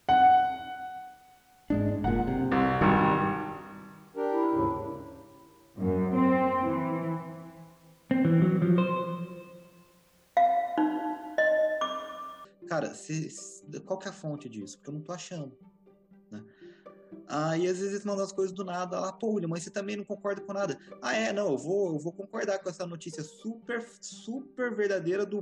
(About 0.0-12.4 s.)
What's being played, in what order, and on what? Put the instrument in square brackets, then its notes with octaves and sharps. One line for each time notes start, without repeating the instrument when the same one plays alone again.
[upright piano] F#5
[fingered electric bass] G#2 G#3 D4
[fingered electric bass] F#1 A#2 [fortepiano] F#5
[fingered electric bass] C3
[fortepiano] C2
[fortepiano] G#1 G2 [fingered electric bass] D#3 G3
[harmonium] D4 G4 A#4
[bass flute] E4
[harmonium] D#2 G#2 C#3
[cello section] F#2
C4
E3
[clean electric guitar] C4
E3
F#3
F3
C5
[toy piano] F5
D#4
D#5
D6